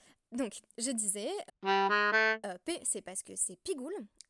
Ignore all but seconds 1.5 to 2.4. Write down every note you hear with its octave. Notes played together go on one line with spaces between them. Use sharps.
G3
G#3
A3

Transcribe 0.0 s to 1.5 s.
Donc, je disais,